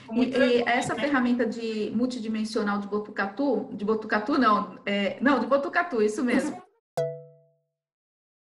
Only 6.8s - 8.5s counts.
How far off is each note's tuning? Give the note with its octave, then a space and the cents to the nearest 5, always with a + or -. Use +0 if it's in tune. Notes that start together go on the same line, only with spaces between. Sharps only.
D3 +0 B4 +0 E5 +0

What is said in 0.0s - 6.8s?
E, e essa ferramenta de multidimensional de Botucatu, de Botucatu não, é, não, de Botucatu, isso mesmo,